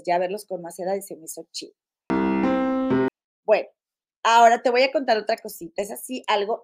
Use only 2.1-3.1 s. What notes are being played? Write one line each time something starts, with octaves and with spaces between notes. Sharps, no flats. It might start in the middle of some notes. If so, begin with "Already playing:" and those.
Already playing: C2
C4
C3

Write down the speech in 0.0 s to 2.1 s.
ya verlos con más edad y se me hizo chido.